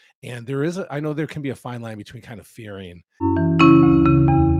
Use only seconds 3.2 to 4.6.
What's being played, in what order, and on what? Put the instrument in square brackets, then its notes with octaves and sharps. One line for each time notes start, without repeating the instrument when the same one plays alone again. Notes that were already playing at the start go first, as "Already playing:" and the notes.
Already playing: [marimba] F#2 C#4 E4
E3
C#3 C#4 E4
D2
C#3
E2